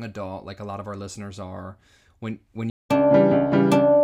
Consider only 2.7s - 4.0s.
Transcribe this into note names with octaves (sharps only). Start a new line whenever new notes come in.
C#2 D4
C#3 E3 G3
C#2
C#3 E3 G3
C#2 D4